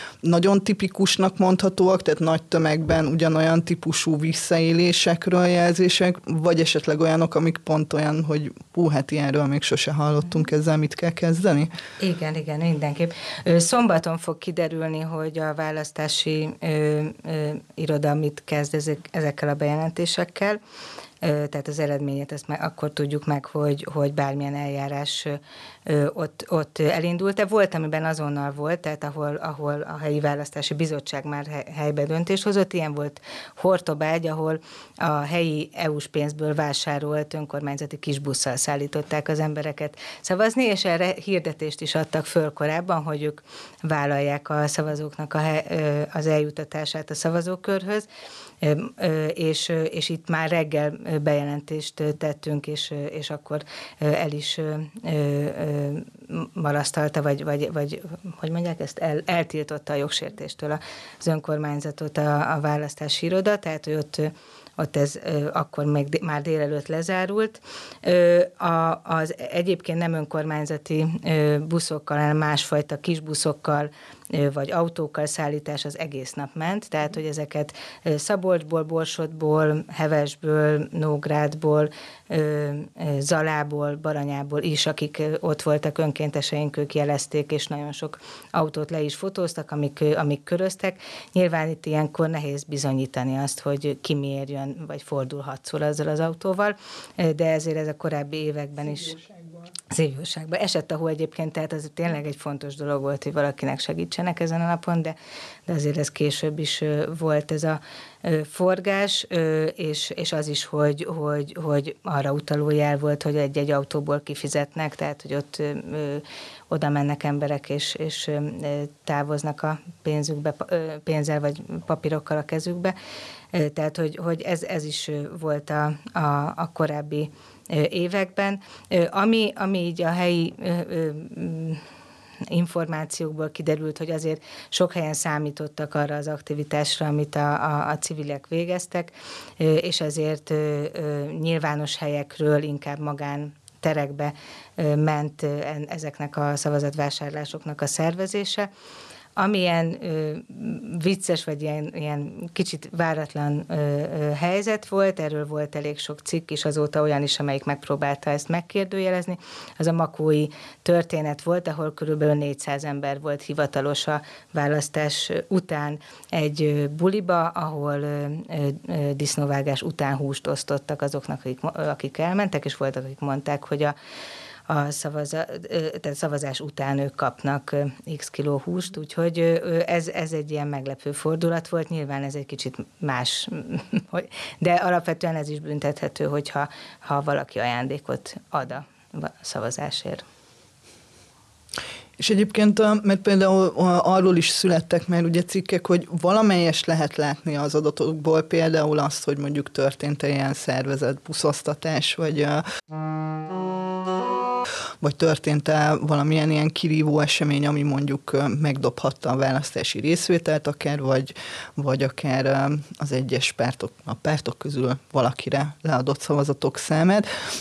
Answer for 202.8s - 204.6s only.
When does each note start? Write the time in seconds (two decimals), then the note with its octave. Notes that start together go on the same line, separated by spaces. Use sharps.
202.90 D#3
203.48 F#3
204.06 F#3
204.20 B3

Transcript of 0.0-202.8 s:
nagyon tipikusnak mondhatóak, tehát nagy tömegben ugyanolyan típusú visszaélésekről jelzések, vagy esetleg olyanok, amik pont olyan, hogy hú, hát ilyenről még sose hallottunk, ezzel mit kell kezdeni? Igen, igen, mindenképp. Szombaton fog kiderülni, hogy a választási ö, ö, iroda mit kezd ezek, ezekkel a bejelentésekkel tehát az eredményét ezt meg, akkor tudjuk meg, hogy, hogy bármilyen eljárás ott, ott elindult. De volt, amiben azonnal volt, tehát ahol, ahol a helyi választási bizottság már helybe döntést hozott. Ilyen volt Hortobágy, ahol a helyi EU-s pénzből vásárolt önkormányzati kisbusszal szállították az embereket szavazni, és erre hirdetést is adtak föl korábban, hogy ők vállalják a szavazóknak a, az eljutatását a szavazókörhöz és, és itt már reggel bejelentést tettünk, és, és akkor el is marasztalta, vagy, vagy, vagy hogy mondják ezt, el, eltiltotta a jogsértéstől az önkormányzatot a, a választási iroda, tehát hogy ott ott ez akkor még már délelőtt lezárult. A, az egyébként nem önkormányzati buszokkal, hanem másfajta kisbuszokkal vagy autókkal szállítás az egész nap ment, tehát hogy ezeket Szabolcsból, Borsodból, Hevesből, Nógrádból, Zalából, Baranyából is, akik ott voltak önkénteseink, ők jelezték, és nagyon sok autót le is fotóztak, amik, amik köröztek. Nyilván itt ilyenkor nehéz bizonyítani azt, hogy ki miért jön, vagy fordulhatszol azzal az autóval, de ezért ez a korábbi években is szívjóságban. Esett, ahol egyébként, tehát ez tényleg egy fontos dolog volt, hogy valakinek segítsenek ezen a napon, de, de azért ez később is volt ez a forgás, és, és az is, hogy, hogy, hogy arra utaló jel volt, hogy egy-egy autóból kifizetnek, tehát hogy ott oda mennek emberek, és, és távoznak a pénzükbe, pénzzel vagy papírokkal a kezükbe. Tehát, hogy, hogy ez, ez is volt a, a, a korábbi években. Ami, ami így a helyi információkból kiderült, hogy azért sok helyen számítottak arra az aktivitásra, amit a, a, a civilek végeztek, és ezért nyilvános helyekről inkább magán terekbe ment ezeknek a szavazatvásárlásoknak a szervezése amilyen ö, vicces, vagy ilyen, ilyen kicsit váratlan ö, ö, helyzet volt, erről volt elég sok cikk, és azóta olyan is, amelyik megpróbálta ezt megkérdőjelezni, az a makói történet volt, ahol körülbelül 400 ember volt hivatalos a választás után egy buliba, ahol ö, ö, disznóvágás után húst osztottak azoknak, akik, akik elmentek, és voltak, akik mondták, hogy a a szavaza, tehát szavazás után ők kapnak x kiló húst, úgyhogy ez, ez egy ilyen meglepő fordulat volt, nyilván ez egy kicsit más, de alapvetően ez is büntethető, hogyha ha valaki ajándékot ad a szavazásért. És egyébként, mert például arról is születtek már ugye cikkek, hogy valamelyes lehet látni az adatokból, például azt, hogy mondjuk történt-e ilyen szervezett buszosztatás, vagy,